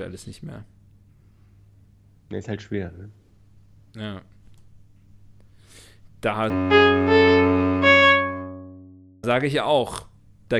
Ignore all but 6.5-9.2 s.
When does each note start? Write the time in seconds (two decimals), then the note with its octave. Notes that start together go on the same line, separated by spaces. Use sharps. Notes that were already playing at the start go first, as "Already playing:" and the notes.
Already playing: F#2
6.71 G#4
7.09 A4
7.83 C#5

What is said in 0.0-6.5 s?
alles nicht mehr. Ne, ist halt schwer. Ne? Ja. Da